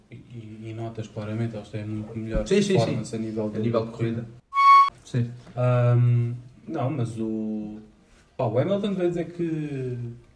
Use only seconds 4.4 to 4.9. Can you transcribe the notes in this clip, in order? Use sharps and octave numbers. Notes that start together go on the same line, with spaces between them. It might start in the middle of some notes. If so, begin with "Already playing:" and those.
C#6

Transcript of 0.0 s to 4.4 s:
E, e notas claramente, eles têm muito melhor Sim, sim, performance a nível, A nível de corrida.